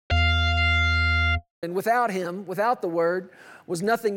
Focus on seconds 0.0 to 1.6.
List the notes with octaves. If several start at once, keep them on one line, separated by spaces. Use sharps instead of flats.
E2 F5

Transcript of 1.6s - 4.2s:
and without him, without the Word, was nothing